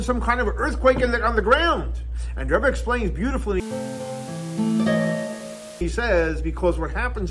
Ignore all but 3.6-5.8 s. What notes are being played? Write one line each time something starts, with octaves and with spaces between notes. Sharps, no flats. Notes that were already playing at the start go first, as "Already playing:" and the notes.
Already playing: A3
C3
C3
E3
A3
D5
E3 C#5 D#5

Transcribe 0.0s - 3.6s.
some kind of earthquake the, on the ground? And Rebbe explains beautifully, and